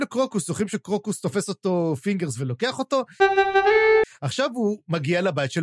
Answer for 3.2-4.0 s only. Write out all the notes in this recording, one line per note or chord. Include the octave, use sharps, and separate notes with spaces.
G4
G4
G4
G#4
A4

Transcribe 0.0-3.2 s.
לקרוקוס, זוכרים שקרוקוס תופס אותו פינגרס ולוקח אותו,